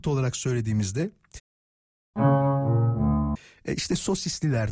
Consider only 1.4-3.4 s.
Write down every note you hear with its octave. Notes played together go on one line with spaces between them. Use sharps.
C#3
A#2
D2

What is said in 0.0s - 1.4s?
olarak söylediğimizde